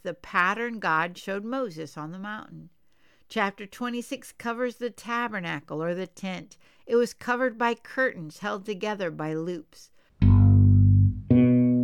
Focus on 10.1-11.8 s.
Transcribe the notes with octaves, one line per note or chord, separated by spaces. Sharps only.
G1
B2